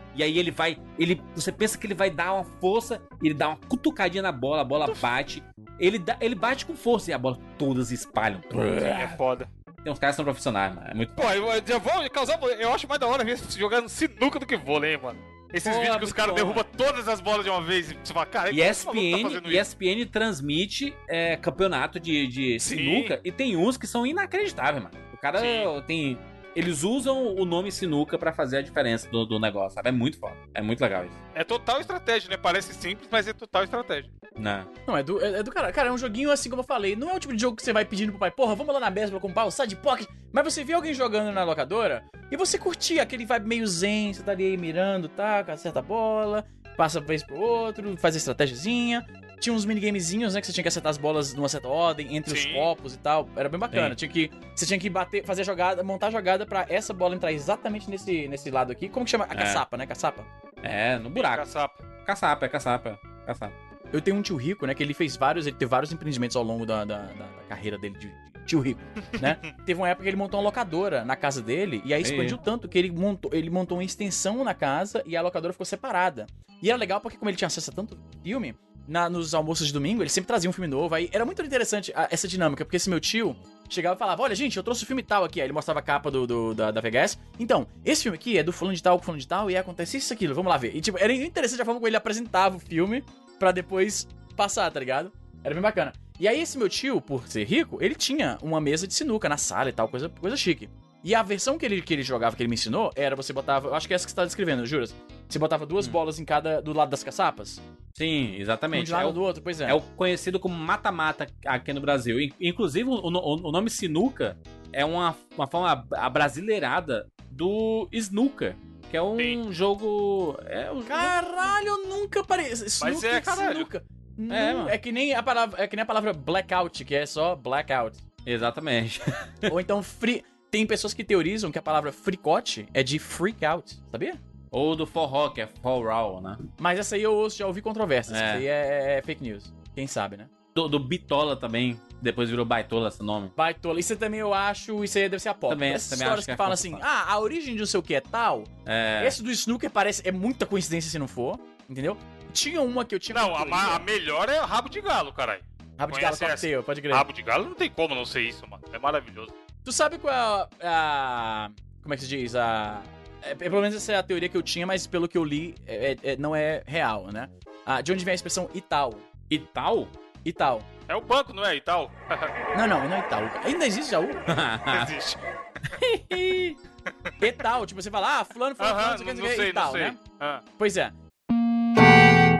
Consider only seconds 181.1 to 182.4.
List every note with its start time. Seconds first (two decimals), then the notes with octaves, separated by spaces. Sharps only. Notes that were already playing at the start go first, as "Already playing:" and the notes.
181.30 A#3
181.77 E2 B2 A3 G4 F#5